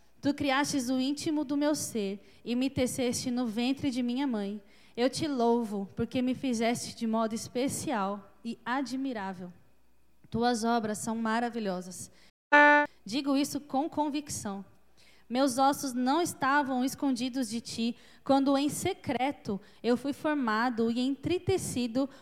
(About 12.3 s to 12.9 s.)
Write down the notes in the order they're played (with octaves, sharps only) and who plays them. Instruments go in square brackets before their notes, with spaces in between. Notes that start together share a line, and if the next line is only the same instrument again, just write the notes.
[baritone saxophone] D4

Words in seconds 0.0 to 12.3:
Tu criastes o íntimo do meu ser e me teceste no ventre de minha mãe. Eu te louvo, porque me fizeste de modo especial e admirável. Tuas obras são maravilhosas.